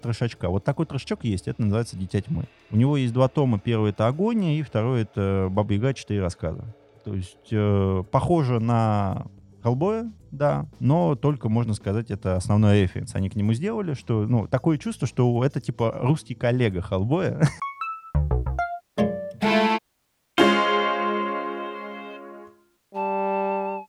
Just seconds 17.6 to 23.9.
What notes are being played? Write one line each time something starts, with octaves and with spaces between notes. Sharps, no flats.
C#6
E6
D2
B1
C2
F5
F#2 F3 G#3 D5
G#3 A3 E4 F4 A4 F#5
G#3 C#4 F4 C5
G3 A5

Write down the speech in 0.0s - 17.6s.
трешачка. Вот такой трешачок есть, это называется «Дитя тьмы». У него есть два тома. Первый— это «Агония», и второй— это «Баба Яга. Четыре рассказа». То есть, э, похоже на Хеллбоя, да, но только, можно сказать, это основной референс. Они к нему сделали, что, ну, такое чувство, что это, типа, русский коллега Хеллбоя.